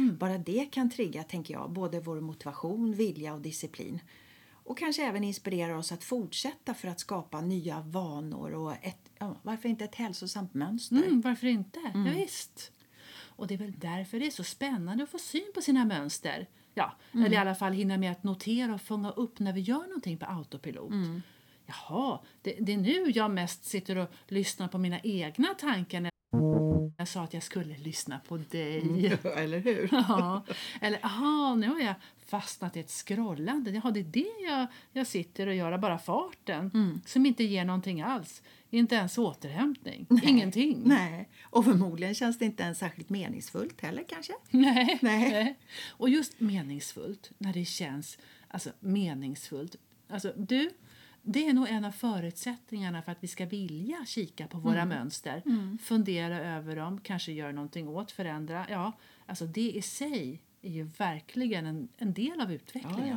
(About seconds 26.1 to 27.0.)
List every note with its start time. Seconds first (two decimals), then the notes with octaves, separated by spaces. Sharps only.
26.33 A#2 D#3
26.52 A2
26.71 F2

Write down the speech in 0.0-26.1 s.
Bara det kan trigga, tänker jag, både vår motivation, vilja och disciplin. Och kanske även inspirera oss att fortsätta för att skapa nya vanor och ett, ja, varför inte ett hälsosamt mönster. Mm, varför inte? Ja, visst. Och det är väl därför det är så spännande att få syn på sina mönster. Ja, Eller i alla fall hinna med att notera och fånga upp när vi gör någonting på autopilot. Jaha, det, det är nu jag mest sitter och lyssnar på mina egna tankar när